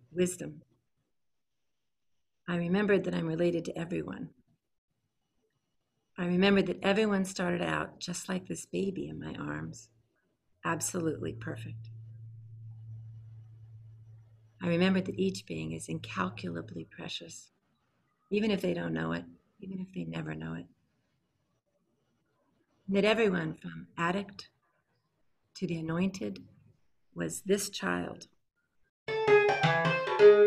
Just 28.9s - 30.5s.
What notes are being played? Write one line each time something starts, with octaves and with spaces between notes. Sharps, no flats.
A4
G#4
G5
E3
C5
B2
G#3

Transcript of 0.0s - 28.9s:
wisdom. I remembered that I'm related to everyone. I remembered that everyone started out just like this baby in my arms, absolutely perfect. I remembered that each being is incalculably precious, even if they don't know it, even if they never know it. And that everyone from addict to the anointed was this child